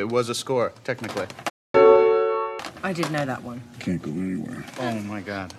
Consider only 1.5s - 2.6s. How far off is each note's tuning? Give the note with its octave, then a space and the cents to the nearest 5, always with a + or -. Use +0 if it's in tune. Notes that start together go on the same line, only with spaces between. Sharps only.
F#4 +0 A4 +20 C#5 +0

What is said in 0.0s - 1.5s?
It was a score, technically.